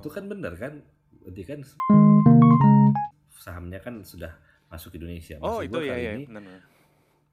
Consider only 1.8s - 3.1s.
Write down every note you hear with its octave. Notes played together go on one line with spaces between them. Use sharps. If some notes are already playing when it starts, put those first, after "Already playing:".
Already playing: C6
D#3 G#3
C3 D#3 A#3
C#6
C6
C#3 G#3 A#5
G#5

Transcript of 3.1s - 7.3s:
sahamnya kan sudah masuk ke Indonesia. Oh Maksud itu gua ya ya. Ini.